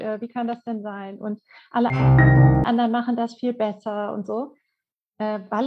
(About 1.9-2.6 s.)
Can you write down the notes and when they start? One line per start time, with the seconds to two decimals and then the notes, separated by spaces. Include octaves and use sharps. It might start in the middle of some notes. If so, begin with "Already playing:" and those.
Already playing: C3 C7
2.00 C2
2.18 D#3 A#6
2.37 C2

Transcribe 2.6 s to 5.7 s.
anderen machen das viel besser und so, weil